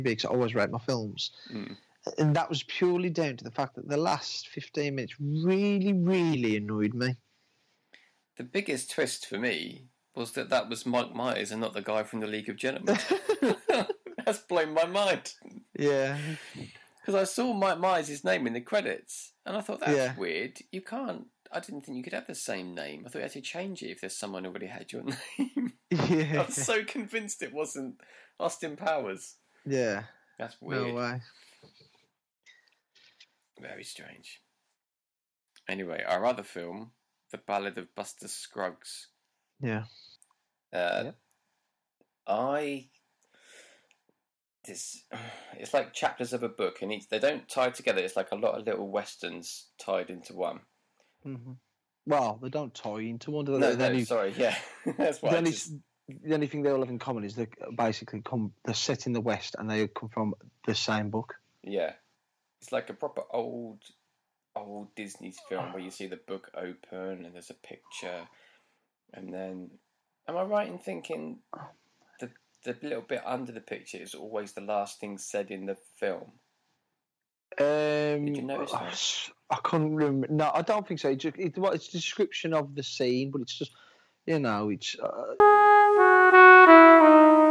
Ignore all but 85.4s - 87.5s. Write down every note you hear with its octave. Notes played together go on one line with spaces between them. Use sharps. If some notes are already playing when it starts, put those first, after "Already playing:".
Already playing: G#4
F#4
F#4
E4
D#4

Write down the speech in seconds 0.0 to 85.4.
because I always rate my films Mm. and that was purely down to the fact that the last 15 minutes really, really annoyed me. The biggest twist for me was that that was Mike Myers and not the guy from the League of Gentlemen. That's blown my mind. Yeah, Because I saw Mike Myers' name in the credits, and I thought that's Yeah. weird. You can't. I didn't think you could have the same name. I thought you had to change it if there's someone already had your name. Yeah. I was so convinced it wasn't Austin Powers. yeah. That's weird. No way. Very strange. Anyway, our other film, The Ballad of Buster Scruggs. Yeah, Uh, Yeah. I this it's like chapters of a book, and each they don't tie together. It's like a lot of little westerns tied into one. hmm Well, they don't tie into one. do they? No, the, no, only, sorry, yeah, that's why. I only, just- the only thing they all have in common is they basically come. They're set in the West and they come from the same book. Yeah, it's like a proper old, old Disney film where you see the book open and there's a picture, and then, am I right in thinking the the little bit under the picture is always the last thing said in the film? Um, Did you notice that? I can't remember. No, I don't think so. It's, it, well, it's a description of the scene, but it's just, you know, it's. Uh,